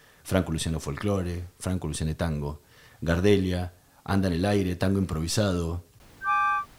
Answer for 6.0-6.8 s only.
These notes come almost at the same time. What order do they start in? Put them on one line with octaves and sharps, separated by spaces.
G6 D6 G#5